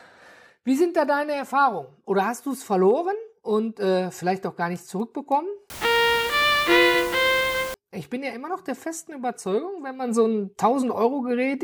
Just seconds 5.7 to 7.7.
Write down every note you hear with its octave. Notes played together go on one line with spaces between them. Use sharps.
A#4
D5
F4 B4
C5